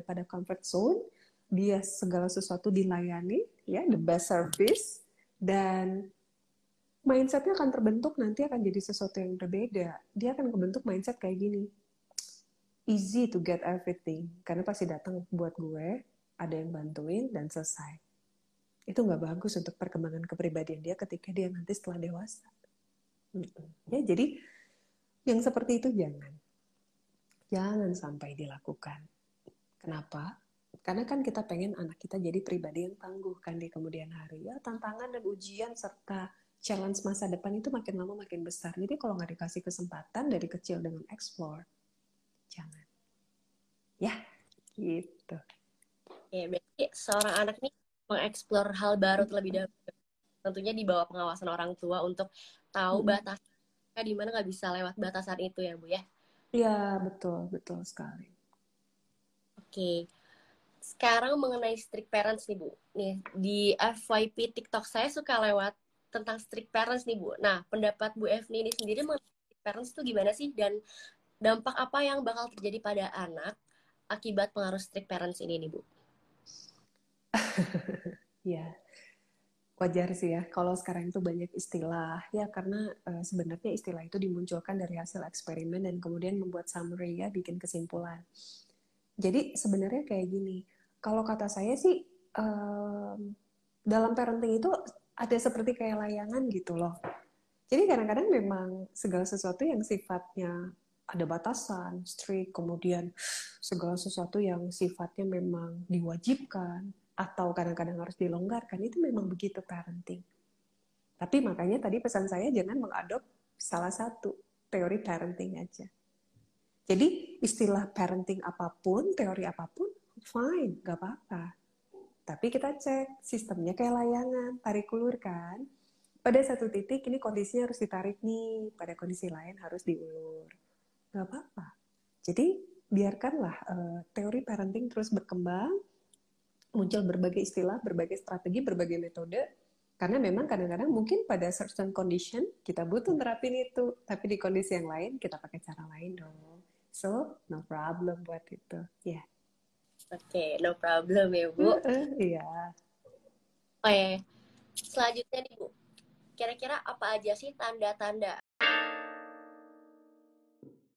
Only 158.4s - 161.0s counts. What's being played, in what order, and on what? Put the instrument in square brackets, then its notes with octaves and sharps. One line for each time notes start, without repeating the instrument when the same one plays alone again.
[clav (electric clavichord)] A#3 D4 D#4 A4 C#5 F5